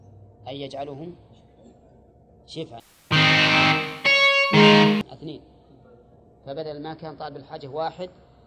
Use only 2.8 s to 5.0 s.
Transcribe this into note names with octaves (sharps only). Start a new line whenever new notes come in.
D#3 C4
C#5
D#3 G#3 F4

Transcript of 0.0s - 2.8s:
أي يجعله شفعا.